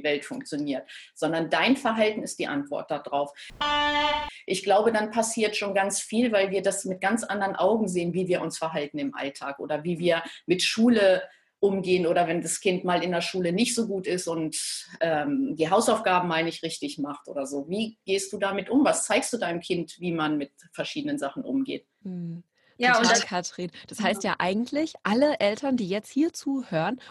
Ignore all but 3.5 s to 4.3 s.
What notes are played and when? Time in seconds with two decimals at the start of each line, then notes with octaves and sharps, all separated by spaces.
3.61 D4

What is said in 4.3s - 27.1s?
Ich glaube, dann passiert schon ganz viel, weil wir das mit ganz anderen Augen sehen, wie wir uns verhalten im Alltag oder wie wir mit Schule umgehen oder wenn das Kind mal in der Schule nicht so gut ist und ähm, die Hausaufgaben, meine ich, richtig macht oder so. Wie gehst du damit um? Was zeigst du deinem Kind, wie man mit verschiedenen Sachen umgeht? Hm. Ja, Total, und das, Katrin. Das heißt ja eigentlich, alle Eltern, die jetzt hier zuhören